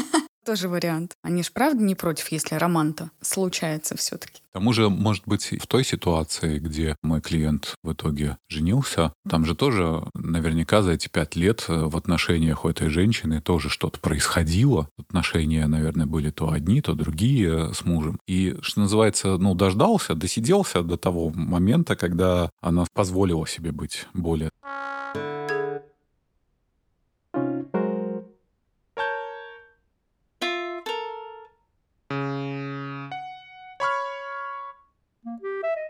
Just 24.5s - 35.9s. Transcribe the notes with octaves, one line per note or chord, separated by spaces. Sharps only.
C#4
D3 E4
G#4 G#6
C3 C#4 D#4 F4
F#3 G#3 F#4 A#4 C5
A#4 C#5 A5 G6
F4 E5
A4 A#4
C#3
F#5
C#5 B5 C#6 F6
A#3
G4
E5
D#5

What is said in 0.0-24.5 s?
Тоже вариант. Они ж правда не против, если роман-то случается все-таки. К тому же, может быть, в той ситуации, где мой клиент в итоге женился, там же тоже наверняка за эти пять лет э, в отношениях у этой женщины тоже что-то происходило. Отношения, наверное, были то одни, то другие с мужем. И, что называется, ну, дождался, досиделся до того момента, когда она позволила себе быть более